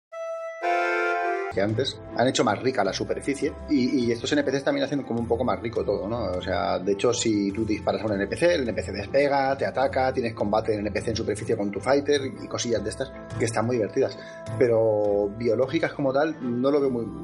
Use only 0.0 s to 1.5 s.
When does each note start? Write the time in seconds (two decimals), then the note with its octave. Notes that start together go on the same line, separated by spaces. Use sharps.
0.13 E5
0.62 F4 A4 B4 C5 F5 G5
1.23 F4 G4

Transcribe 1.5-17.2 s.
que antes. Han hecho más rica la superficie y, estos NPCs también hacen como un poco más rico todo, ¿no? O sea, de hecho, si tú disparas a un NPC, el NPC despega, te ataca, tienes combate en NPC en superficie con tu fighter y cosillas de estas que están muy divertidas. Pero biológicas como tal, no lo veo muy